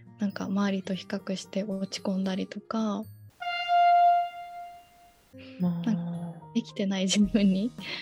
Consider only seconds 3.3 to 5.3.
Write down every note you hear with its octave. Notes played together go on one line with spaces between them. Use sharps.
F5